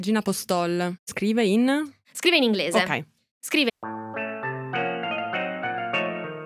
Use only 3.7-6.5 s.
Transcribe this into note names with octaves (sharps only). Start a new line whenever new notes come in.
A2
A3 C#4
C3 A5
F3 A#3 C#4 F#5
A2 F5
D#5
F5
F#3 C4 D#4 F#5
A#2 F#5
F5
F3 A3 D#4 C#5
D#3